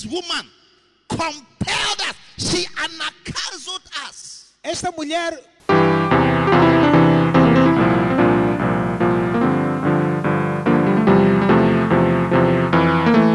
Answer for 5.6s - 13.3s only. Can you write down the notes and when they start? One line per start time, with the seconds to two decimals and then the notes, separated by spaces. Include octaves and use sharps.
5.69 G2 E3 G4
6.11 E2 C3 E3
6.47 G4
6.52 E2 C3 E3 F4
6.62 E4
6.73 E4
6.83 D4
6.93 E2 C3 E3
7.34 E2 C3 E3 C4
7.45 A#3
7.56 C4
7.66 E4
7.76 C2 A#2 F3
8.10 C4
8.18 C2 A#2 F3 D4
8.59 C2 A#2 F3
9.00 C2 A#2 F3 A#3
9.34 A#3
9.41 G2 D3 F3 C4
9.83 G2 D3 F3
10.24 G2 D3 F3
10.66 G2 D3 F3 A#3
10.86 G3
10.97 A3
11.07 E2 C3 F3 G3
11.42 G3
11.49 E2 C3 F3 A3
11.90 E2 C3 F3
12.31 E2 C3 F3
12.73 F2 E3
13.06 A#3
13.14 E3 A3